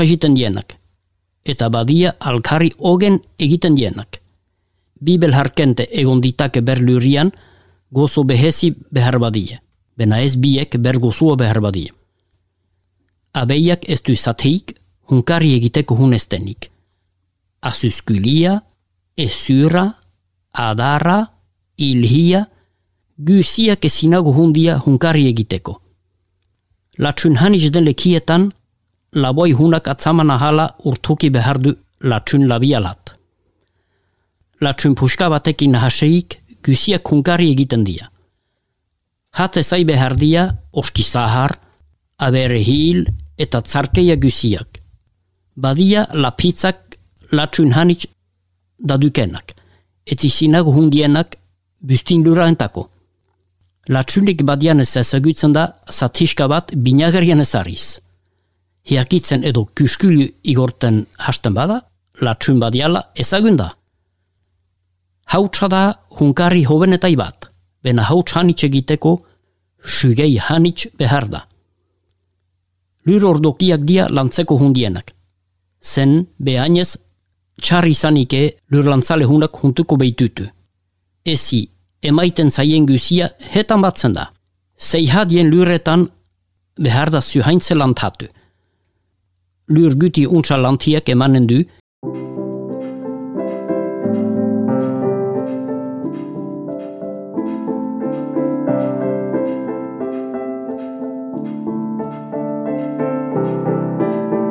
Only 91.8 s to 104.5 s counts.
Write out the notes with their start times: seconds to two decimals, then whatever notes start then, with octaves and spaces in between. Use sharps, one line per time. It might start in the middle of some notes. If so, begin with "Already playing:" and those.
92.03 C3 G3 E4
92.36 C3 G3 E4
92.69 C4 A4 C5
93.02 C4 A4 C5
93.35 G3 E4 C5 E5
93.68 G3 E4 C5 E5
94.02 A2 G3 C4
94.35 A2 G3 C4
94.68 C3 G3 C4 G4 D5
95.01 C3 G3 C4 G4 D5
95.35 C4 A4 D5
95.68 C4 A4 D5
96.01 D3 G3 E4
96.34 D3 G3 E4
96.67 G3 D4 C5 E5
97.01 G3 D4 C5 E5
97.34 A3 C4 E4 A4
97.67 A3 C4 E4 A4
98.00 D3 C4 E4 A4 C5
98.34 D3 C4 E4 A4 C5
98.67 C3 G3 D4 C5 E5
99.00 C3 G3 D4 C5 E5
99.33 C4 E4 A4 C5
99.66 C4 E4 A4 C5
100.00 C4 G4 E5
100.33 C4 G4 E5
100.66 C4 A4 E5
100.99 C4 A4 E5
101.33 D3 A3 E4
101.67 D3 A3 E4
101.99 D3 A3 D4 A4 E5
102.32 D3 A3 D4 A4 E5
102.66 D3 C4 A4 C5 E5
102.99 D3 C4 A4 C5 E5
103.32 C3 E3 G3 D4 A4
103.65 C3 E3 G3 D4 A4
103.99 A3 E4 G4 D5
104.32 A3 E4 G4 D5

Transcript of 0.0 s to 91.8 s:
egiten dienak. Eta badia alkarri ogen egiten dienak. Bibel harkente egon ditake ber lurian, gozo behezi behar badie. Bena ez biek ber gozua behar badie. Abeiak ez du izateik, hunkari egiteko hunestenik. Asuskulia, esura, adara, ilhia, gysiak esinago hundia hunkari egiteko. Latsun haniz den lekietan, laboi hunak atzaman ahala urtuki behar du latsun labialat. Latsun puska batekin haseik, gysiak hunkari egiten dia. Hatze zai behar dia, oski zahar, abere hil eta tzarkeia gysiak. Badia lapitzak latsun hanitz dadukenak. Ez izinago hundienak bustin luraentako. Latsunik badian ez ezagutzen da zatiska bat binagarien ezariz. Hiakitzen edo kuskulu igorten hasten bada, latsun badiala ezagun da. Hautsa da hunkari hobenetai bat, bena hauts hanitz egiteko sugei hanitz behar da. Lur ordokiak dia lantzeko hundienak. Zen behainez txar izanike lur lantzale hunak huntuko behitutu. Ezi, emaiten zaien guzia hetan batzen da. Zeihadien lurretan behar da zuhaintze lantatu. lur guti untsa lantiak emanen du,